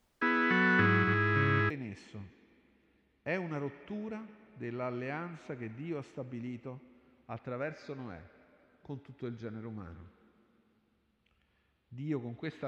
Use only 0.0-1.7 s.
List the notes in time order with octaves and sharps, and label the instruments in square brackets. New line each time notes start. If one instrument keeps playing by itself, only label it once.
[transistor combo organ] B3 E4 G#4
F#3 F#4 A4
G#2 E4 G#4
G#2
C#3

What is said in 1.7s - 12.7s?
in esso è una rottura dell'alleanza che Dio ha stabilito attraverso Noè con tutto il genere umano. Dio con questa